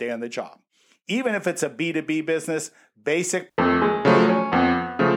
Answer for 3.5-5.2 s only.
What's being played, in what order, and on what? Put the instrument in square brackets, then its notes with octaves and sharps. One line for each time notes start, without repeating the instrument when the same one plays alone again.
[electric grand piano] F2 [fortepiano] A3
[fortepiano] G#3
[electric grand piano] C#3 F3 A3 [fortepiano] F#3
[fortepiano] C#4
[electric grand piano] F2 [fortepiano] B3
[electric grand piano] C#3 F3 A3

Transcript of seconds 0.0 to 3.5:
day on the job. Even if it's a B2B business, basic